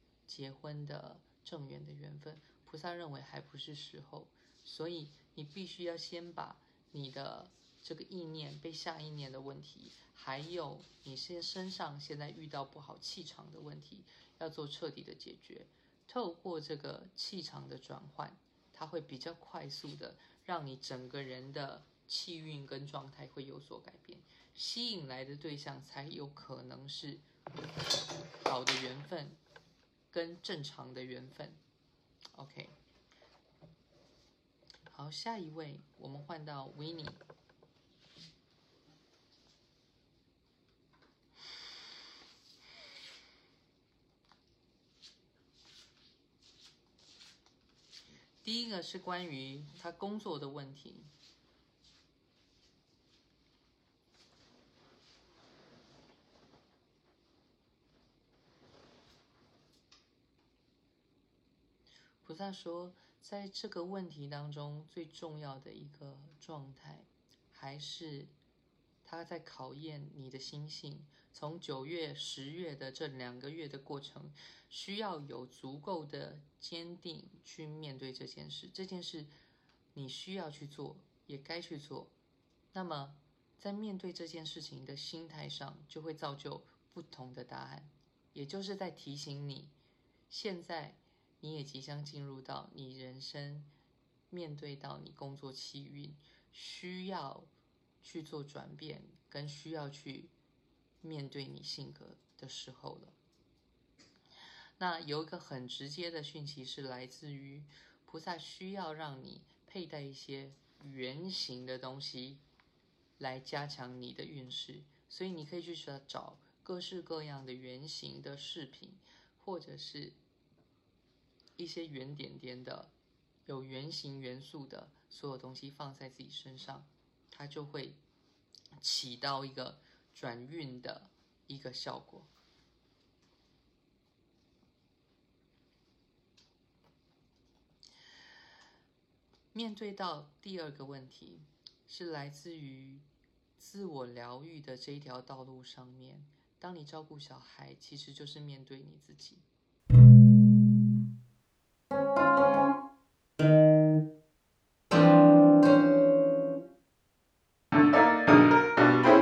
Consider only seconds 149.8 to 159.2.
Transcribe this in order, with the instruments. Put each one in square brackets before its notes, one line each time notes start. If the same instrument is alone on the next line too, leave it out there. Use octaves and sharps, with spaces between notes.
[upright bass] B2 G#3
[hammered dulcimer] C#4
F4
C#4
G#5
[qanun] D#3
[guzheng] E3 F3 G3 C4 D4 F4
C#4 C5
[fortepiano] D3 A3 A4
A#3 D#4 A4 D5 E5
B1 D3 D#4 G#4 A#4 D#6
A#4
B2 G3 D4 F4
C#4 E4 G#4 C5 G5 B5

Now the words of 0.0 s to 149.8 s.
结婚的正缘的缘分，菩萨认为还不是时候。所以你必须要先把你的这个意念被下意念的问题，还有你现身上现在遇到不好气场的问题，要做彻底的解决。透过这个气场的转换，它会比较快速的让你整个人的气运跟状态会有所改变，吸引来的对象才有可能是好的缘分跟正常的缘分。OK。好，下一位，我们换到维尼。第一个是关于他工作的问题。菩萨说，在这个问题当中，最重要的一个状态，还是他在考验你的心性。从九月、十月的这两个月的过程，需要有足够的坚定去面对这件事。这件事你需要去做，也该去做。那么，在面对这件事情的心态上，就会造就不同的答案。也就是在提醒你，现在。你也即将进入到你人生，面对到你工作气运，需要去做转变，跟需要去面对你性格的时候了。那有一个很直接的讯息是来自于菩萨，需要让你佩戴一些圆形的东西，来加强你的运势。所以你可以去找各式各样的圆形的饰品，或者是。一些圆点点的、有圆形元素的所有东西放在自己身上，它就会起到一个转运的一个效果。面对到第二个问题，是来自于自我疗愈的这一条道路上面，当你照顾小孩，其实就是面对你自己。